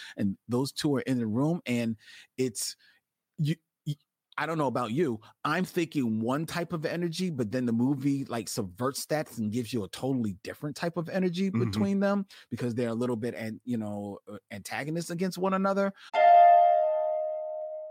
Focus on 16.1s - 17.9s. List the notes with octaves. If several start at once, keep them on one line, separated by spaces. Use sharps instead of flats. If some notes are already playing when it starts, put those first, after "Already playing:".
D#5 F5 A5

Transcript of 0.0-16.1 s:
and those two are in the room, and it's you. I don't know about you. I'm thinking one type of energy, but then the movie like subverts that and gives you a totally different type of energy Mhm. between them because they're a little bit and you know uh, antagonists against one another.